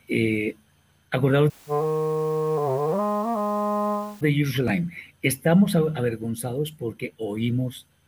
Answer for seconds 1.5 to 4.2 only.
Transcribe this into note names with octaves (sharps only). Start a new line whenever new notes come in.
D3
D#3
D3
C3
D3
D#3
G3
G#3
A#3
G#3